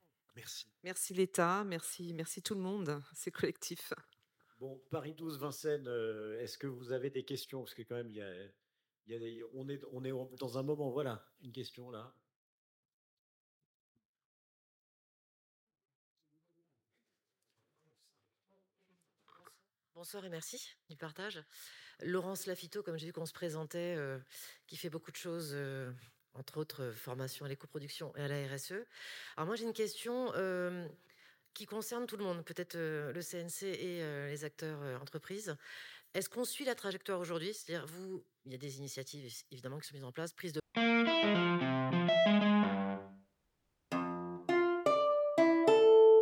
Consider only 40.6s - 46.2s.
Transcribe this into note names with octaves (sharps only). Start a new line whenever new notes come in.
A#3
E4
G#3
F3
C3
F3
E5
G#3
G#3
G2
F2
F4
D5
E4
A4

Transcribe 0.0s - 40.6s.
Merci. Merci l'État, merci, merci tout le monde, c'est collectif. Bon, Paris 12, Vincennes, est-ce que vous avez des questions? Parce que quand même, il y a, il y a on, est, on est dans un moment, voilà, une question là. Bonsoir et merci du partage. Laurence Lafito, comme j'ai vu qu'on se présentait, euh, qui fait beaucoup de choses, euh, entre autres euh, formation à l'éco-production et à la RSE. Alors moi j'ai une question qui concerne tout le monde, peut-être le CNC et les acteurs entreprises. Est-ce qu'on suit la trajectoire aujourd'hui? C'est-à-dire, vous, il y a des initiatives évidemment qui sont mises en place, prise de